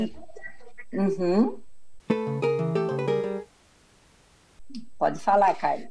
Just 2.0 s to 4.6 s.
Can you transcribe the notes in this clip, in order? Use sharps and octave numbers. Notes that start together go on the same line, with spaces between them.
A3 A4 B4
C#3
C#3 G#4 A#4
E3
A3 G4 A4
C#3 C5
B4
G3 G#4 A#4
G3